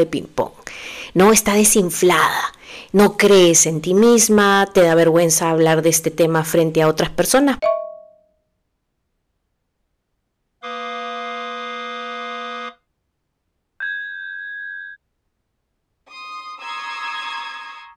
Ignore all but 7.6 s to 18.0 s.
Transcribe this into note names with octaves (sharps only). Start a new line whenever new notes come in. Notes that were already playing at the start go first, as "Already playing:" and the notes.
D#5 E5 C#6
A#3 B4 F5 C6 D6 D#6
G6 G#6
C6 D#6
A#5 C6 C#6 D#6 E6 G#6